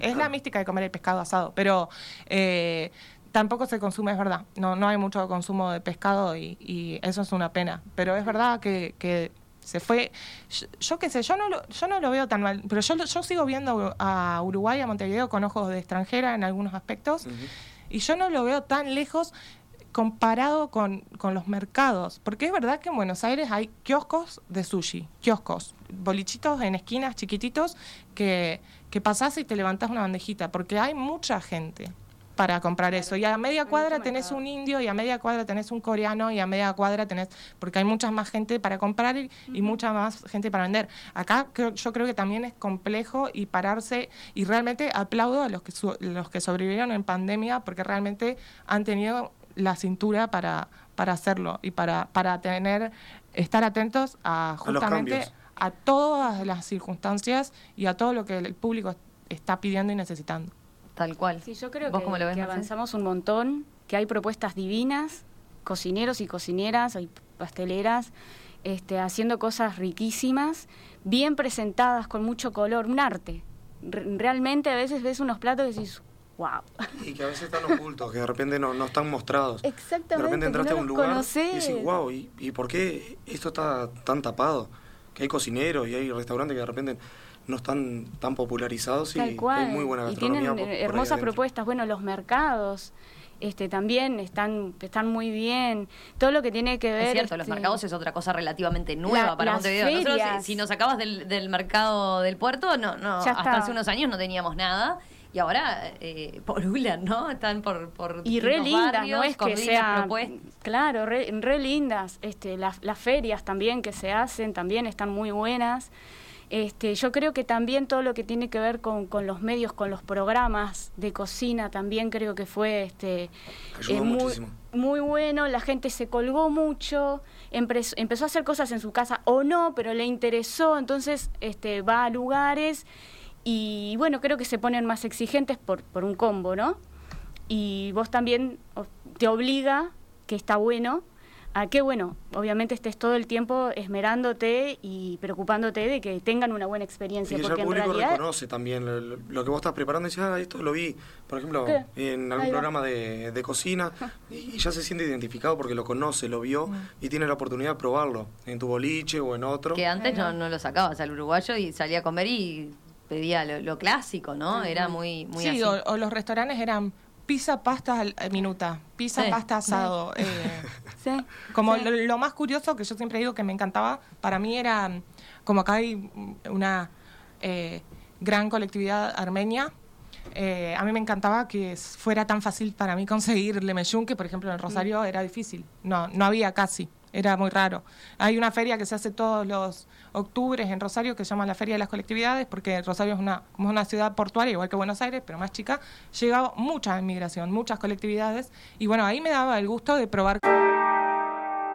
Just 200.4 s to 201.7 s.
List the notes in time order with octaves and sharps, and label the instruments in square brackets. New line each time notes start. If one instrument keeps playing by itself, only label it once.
[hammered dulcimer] G3 A3 D#4 G4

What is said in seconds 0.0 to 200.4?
es la mística de comer el pescado asado, pero eh, tampoco se consume, es verdad, no, no hay mucho consumo de pescado y, y eso es una pena, pero es verdad que, que se fue, yo, yo qué sé, yo no, lo, yo no lo veo tan mal, pero yo, yo sigo viendo a Uruguay, a Montevideo con ojos de extranjera en algunos aspectos y yo no lo veo tan lejos comparado con, con los mercados, porque es verdad que en Buenos Aires hay kioscos de sushi, kioscos, bolichitos en esquinas chiquititos que, que pasás y te levantás una bandejita, porque hay mucha gente para comprar eso. Y a media cuadra tenés mercado. un indio, y a media cuadra tenés un coreano, y a media cuadra tenés, porque hay mucha más gente para comprar y, y mucha más gente para vender. Acá creo- yo creo que también es complejo y pararse, y realmente aplaudo a los que, su- los que sobrevivieron en pandemia, porque realmente han tenido la cintura para, para hacerlo y para, para tener, estar atentos a justamente a todas las circunstancias y a todo lo que el público está pidiendo y necesitando. Tal cual. Sí, yo creo ¿Vos que, cómo lo ves, que Marce? avanzamos un montón, que hay propuestas divinas, cocineros y cocineras, hay pasteleras, este, haciendo cosas riquísimas, bien presentadas, con mucho color, un arte. Re- realmente a veces ves unos platos y decís, wow. Y que a veces están ocultos, que de repente no, no están mostrados. Exactamente, De repente entraste no a un lugar conocés. y decís, wow, ¿y, ¿y por qué esto está tan tapado? Que hay cocineros y hay restaurantes que de repente no están tan popularizados y cual. hay muy buena y gastronomía. tienen por- eh, ahí hermosas propuestas. Bueno, los mercados este también están están muy bien. Todo lo que tiene que ver. Es cierto, los este, mercados es otra cosa relativamente nueva La- para las Montevideo. Nosotros, ferias. si, si nos sacabas del, del mercado del puerto, no, no, Ya hasta está. hace unos años no teníamos nada. Y ahora eh, polulan, ¿no? Están por, por y re lindas, barrios, no es que sea propuestas. claro, re, re lindas. Este, las, las ferias también que se hacen también están muy buenas. Este, yo creo que también todo lo que tiene que ver con, con los medios, con los programas de cocina, también creo que fue este Ayudó muy, muchísimo. muy bueno. La gente se colgó mucho, empezó, empezó a hacer cosas en su casa o no, pero le interesó, entonces este, va a lugares y bueno, creo que se ponen más exigentes por, por un combo, ¿no? Y vos también te obliga, que está bueno, a que, bueno, obviamente estés todo el tiempo esmerándote y preocupándote de que tengan una buena Y experiencia, ya porque el en público realidad... reconoce también lo, que vos estás preparando y dices, ah, esto lo vi, por ejemplo, ¿Qué? en algún programa de, de cocina y ya se siente identificado porque lo conoce, lo vio y tiene la oportunidad de probarlo en tu boliche o en otro. Que antes no, no lo sacabas al uruguayo y salía a comer y pedía lo, lo clásico, ¿no? Era muy, muy sí, así. o, o los restaurantes eran pizza, pasta al- eh, minuta, pizza, Sí. pasta, asado. eh, Sí, como sí. lo, lo más curioso que yo siempre digo que me encantaba, para mí era, mm, como acá hay mm, una eh, gran colectividad armenia, eh, a mí me encantaba que fuera tan fácil para mí conseguir lemeyún, que por ejemplo en Rosario era difícil, no, no había casi, era muy raro. Hay una feria que se hace todos los octubres en Rosario que se llama la Feria de las Colectividades, porque Rosario es una, como una ciudad portuaria, igual que Buenos Aires, pero más chica, llega mucha inmigración, muchas colectividades, y bueno, ahí me daba el gusto de probar